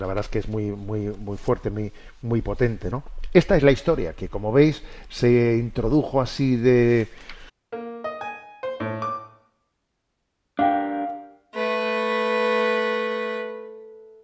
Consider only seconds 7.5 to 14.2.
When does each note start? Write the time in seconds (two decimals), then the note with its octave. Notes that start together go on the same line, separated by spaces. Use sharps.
7.72 A#3
8.04 D#5
8.21 G#5
8.63 C5
8.80 A2
9.02 D6
10.59 D4 G4 A#4 F5 G5
11.54 A3 B4